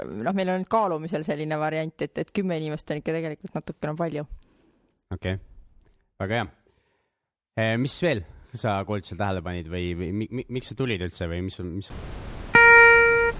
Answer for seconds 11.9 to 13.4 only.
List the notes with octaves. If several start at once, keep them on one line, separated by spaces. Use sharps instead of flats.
A#4